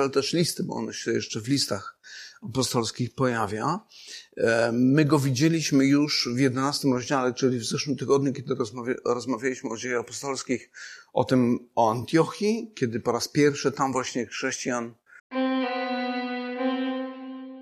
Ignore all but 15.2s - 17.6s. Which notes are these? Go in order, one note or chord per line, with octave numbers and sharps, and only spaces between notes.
C4
B3
C4